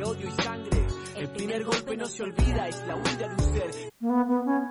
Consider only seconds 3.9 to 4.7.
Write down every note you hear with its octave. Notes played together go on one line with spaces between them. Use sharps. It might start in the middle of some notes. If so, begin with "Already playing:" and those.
A#3
B3
B3
C#4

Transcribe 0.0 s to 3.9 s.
odio y sangre. El primer golpe no se olvida, es la huida de un ser